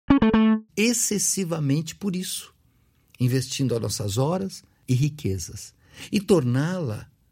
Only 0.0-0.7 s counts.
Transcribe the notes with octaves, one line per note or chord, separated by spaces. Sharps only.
C#4
A3
A3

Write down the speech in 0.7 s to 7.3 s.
excessivamente por isso, investindo as nossas horas e riquezas, e torná-la